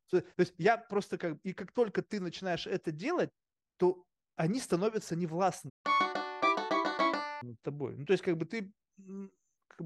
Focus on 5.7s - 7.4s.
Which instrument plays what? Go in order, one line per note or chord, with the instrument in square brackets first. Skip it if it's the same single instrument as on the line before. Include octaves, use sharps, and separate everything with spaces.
[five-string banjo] D4 [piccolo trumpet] C#6
[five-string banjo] D4 F#4
D4 F#4
[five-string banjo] E4 G4 [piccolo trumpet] D6
[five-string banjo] F#4 A4
[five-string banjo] E4 G4 [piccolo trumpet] C#6
[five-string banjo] D4 F#4
[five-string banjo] C#4 E4 [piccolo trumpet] C#6
[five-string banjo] D4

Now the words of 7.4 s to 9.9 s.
над тобой. Ну, то есть как бы ты как